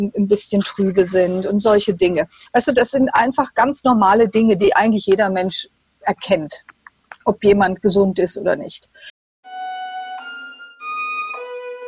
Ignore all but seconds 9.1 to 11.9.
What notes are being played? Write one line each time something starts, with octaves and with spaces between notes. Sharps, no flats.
F#5
F6
D#6
B4